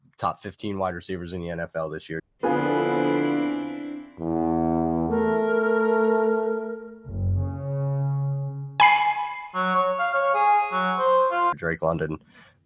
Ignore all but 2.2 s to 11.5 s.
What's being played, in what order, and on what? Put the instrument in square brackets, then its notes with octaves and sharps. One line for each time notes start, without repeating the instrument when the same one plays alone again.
[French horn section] D3 F3 [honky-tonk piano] B3 F4 G#4 [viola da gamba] C4 D4 E4
[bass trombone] E2
[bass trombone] A3 [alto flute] A#4
[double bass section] F#1
C#3
[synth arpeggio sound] G#5 B5 C7
[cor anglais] F#3
C#5
F5
C#5
G#4
F#3
C5
F4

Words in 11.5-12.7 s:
Drake London